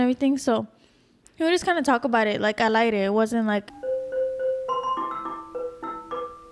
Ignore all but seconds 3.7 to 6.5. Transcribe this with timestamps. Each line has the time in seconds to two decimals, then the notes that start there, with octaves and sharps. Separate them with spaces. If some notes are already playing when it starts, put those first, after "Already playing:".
Already playing: D4
3.83 C5
4.12 C5
4.40 C5
4.68 B4 C6
4.83 C6
4.97 E4 D6
5.11 E6
5.25 E4 D6
5.55 B4
5.83 E4 E6
6.11 B4 D6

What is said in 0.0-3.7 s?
everything so he would just kind of talk about it like i liked it it wasn't like